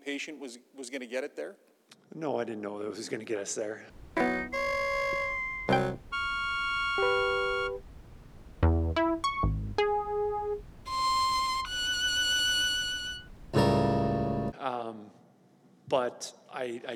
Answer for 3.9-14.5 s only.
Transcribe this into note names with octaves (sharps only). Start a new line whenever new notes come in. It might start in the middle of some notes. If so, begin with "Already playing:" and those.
F#3 B3 D#4 E4
C#5 C6
C2 F#3 G5
C#6 F6
G4 B4
E2
E4
C#6
G#1
G#4
C6
F#6
C#2 A2 C#3 G3 A#4